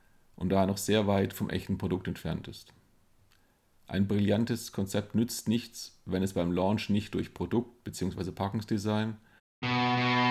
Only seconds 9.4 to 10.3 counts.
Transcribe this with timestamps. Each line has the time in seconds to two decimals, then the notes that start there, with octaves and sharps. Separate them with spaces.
9.63 B2
9.97 B2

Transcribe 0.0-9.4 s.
und daher noch sehr weit vom echten Produkt entfernt ist. Ein brillantes Konzept nützt nichts, wenn es beim Launch nicht durch Produkt- bzw. Packungsdesign